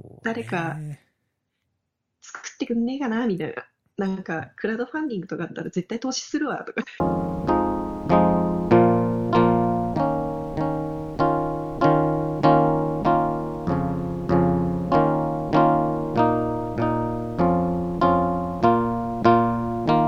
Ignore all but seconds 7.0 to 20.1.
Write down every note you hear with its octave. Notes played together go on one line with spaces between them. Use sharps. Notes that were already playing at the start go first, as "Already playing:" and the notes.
Already playing: F2 D#3 G#3 C#4 F4
F2 F3 G#3 D#4
F2 F3 G#3 D#4
A#2 F3 A#3 F4
A#2 F3 A#3 F4
D#3 A#3 C#4
D#3 A#3 C#4
D#3 C#4 F4
D#3 C#4 F4
D#3 A#3 C#4 F4
D#3 A#3 C#4 F4
F2 C#3 F3 C#4
F2 C#3 F3 C#4
D#3 A#3 C#4 F4
D#3 A#3 C#4 F4
A#2 A#3 D#4
A#2 A#3 D#4
F2 F3 C#4 F4
F2 F3 C#4 F4
A#2 A#3 F4
A#2 A#3 F4
D#3 A#3 F4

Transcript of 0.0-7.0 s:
誰か作ってくんねえかなみたいな。なんか、クラウドファンディングとかあったら絶対投資するわとか